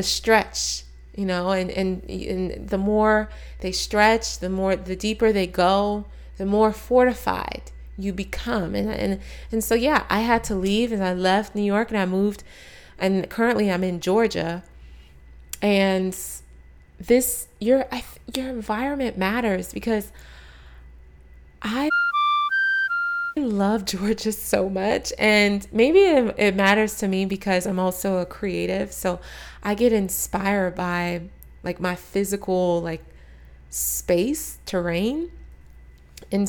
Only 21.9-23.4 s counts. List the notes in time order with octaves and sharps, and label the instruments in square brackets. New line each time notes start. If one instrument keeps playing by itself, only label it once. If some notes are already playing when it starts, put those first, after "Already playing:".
Already playing: [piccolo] F6
D6
G6
F6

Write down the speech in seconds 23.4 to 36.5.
love Georgia so much and maybe it, it matters to me because I'm also a creative so I get inspired by like my physical like space terrain and